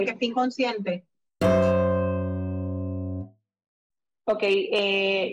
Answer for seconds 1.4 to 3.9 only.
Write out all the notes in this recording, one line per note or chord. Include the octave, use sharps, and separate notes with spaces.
F#2 C5